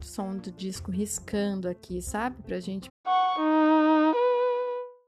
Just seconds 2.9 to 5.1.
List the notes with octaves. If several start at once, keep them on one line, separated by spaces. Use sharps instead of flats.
F#5 C#6
D#4
B4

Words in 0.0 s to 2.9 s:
som do disco riscando aqui, sabe? Para a gente